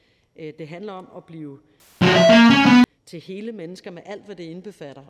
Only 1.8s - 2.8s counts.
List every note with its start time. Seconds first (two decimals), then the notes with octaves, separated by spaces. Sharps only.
2.02 F3 F#4
2.16 E5
2.29 A#3
2.50 C#4
2.66 B3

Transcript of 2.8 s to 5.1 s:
til hele mennesker med alt, hvad det indbefatter.